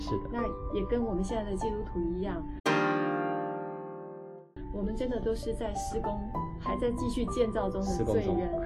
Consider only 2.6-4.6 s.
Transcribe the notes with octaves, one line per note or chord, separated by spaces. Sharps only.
D#3 F3 G3 A#3 D4 F4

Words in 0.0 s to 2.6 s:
是的，那也跟我们现在的基督徒一样，